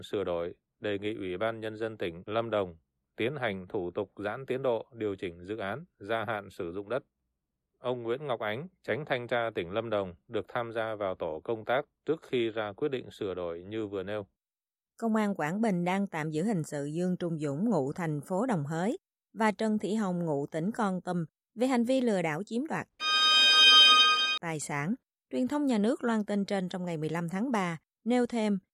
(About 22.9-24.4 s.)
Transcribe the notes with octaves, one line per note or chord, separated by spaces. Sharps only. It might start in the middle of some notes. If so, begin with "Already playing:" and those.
D#6 G6